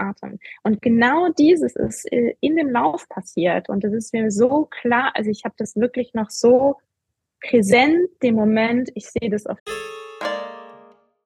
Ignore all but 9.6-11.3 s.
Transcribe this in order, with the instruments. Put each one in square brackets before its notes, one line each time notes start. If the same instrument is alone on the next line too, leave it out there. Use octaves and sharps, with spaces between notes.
[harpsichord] G#4 A4 C#5
[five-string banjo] G#3 A#3 D5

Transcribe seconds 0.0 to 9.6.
Atem. Und genau dieses ist äh, in dem Lauf passiert. Und es ist mir so klar, also ich habe das wirklich noch so präsent, den Moment, ich sehe das auf